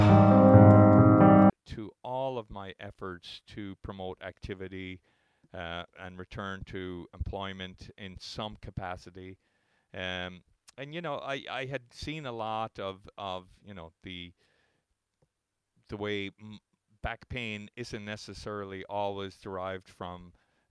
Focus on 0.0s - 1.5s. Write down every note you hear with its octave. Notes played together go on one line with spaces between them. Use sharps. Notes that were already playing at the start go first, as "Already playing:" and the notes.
Already playing: G#2
G3
C4
G#2
C4
G#2
G3